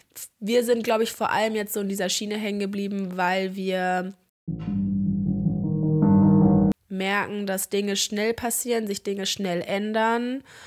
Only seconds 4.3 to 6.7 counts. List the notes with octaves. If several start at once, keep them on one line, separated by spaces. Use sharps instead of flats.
A1
G2
G2
A1
A1
A1
D#3
D#3
G2
D#3
A1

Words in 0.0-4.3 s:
wir sind, glaube ich, vor allem jetzt so in dieser Schiene hängen geblieben, weil wir